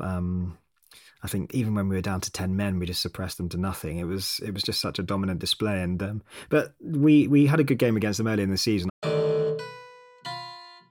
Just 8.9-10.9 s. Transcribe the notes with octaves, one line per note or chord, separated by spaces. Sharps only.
A1 G2 D3 D#3 D6
B4
F4 B5